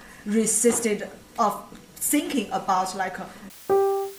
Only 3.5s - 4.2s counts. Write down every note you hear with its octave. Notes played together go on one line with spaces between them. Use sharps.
G4